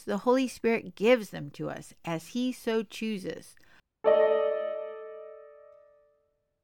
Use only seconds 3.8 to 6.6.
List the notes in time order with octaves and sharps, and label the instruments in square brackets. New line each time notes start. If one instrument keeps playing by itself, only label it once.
[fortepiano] A4 D5 D#5